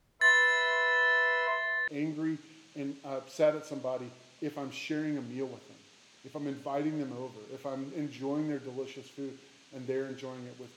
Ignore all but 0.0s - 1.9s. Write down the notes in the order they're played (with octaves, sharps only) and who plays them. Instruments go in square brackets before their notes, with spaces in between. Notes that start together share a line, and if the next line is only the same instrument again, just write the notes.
[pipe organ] B4 E5 C6 [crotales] A6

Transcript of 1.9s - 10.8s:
angry and upset at somebody if I'm sharing a meal with them, if I'm inviting them over, if I'm enjoying their delicious food and they're enjoying it with